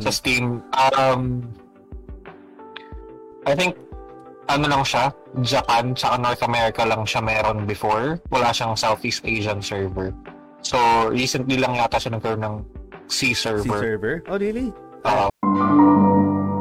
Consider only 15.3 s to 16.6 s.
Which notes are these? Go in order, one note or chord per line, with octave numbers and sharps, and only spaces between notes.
G2 C6
D6
D3
A#5
G2